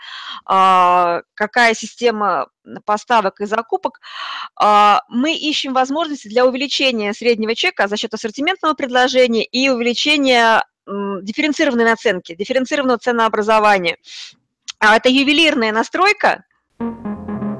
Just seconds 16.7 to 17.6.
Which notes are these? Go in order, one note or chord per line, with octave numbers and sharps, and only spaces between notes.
F1 A#3
F1
G#3
F2
G#3
C3
G#3